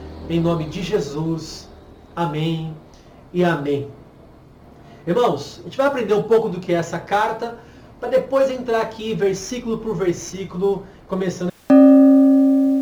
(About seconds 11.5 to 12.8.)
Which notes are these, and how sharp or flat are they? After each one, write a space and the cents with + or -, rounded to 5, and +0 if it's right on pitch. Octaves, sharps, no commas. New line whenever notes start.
C#4 -40 D5 +20